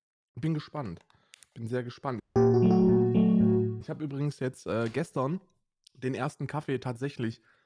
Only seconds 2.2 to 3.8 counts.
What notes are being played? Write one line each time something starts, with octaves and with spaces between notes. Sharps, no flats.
A#2 G4
F#4
F#3 A3
F#4
A#2
F#3 A3
A2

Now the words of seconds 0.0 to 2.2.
Bin gespannt. Bin sehr gespannt.